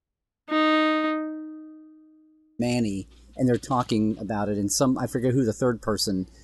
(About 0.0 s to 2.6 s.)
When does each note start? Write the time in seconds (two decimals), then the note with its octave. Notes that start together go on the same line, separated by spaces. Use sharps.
0.50 D#4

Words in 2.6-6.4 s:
Manny and they're talking about it, and some I forget who the third person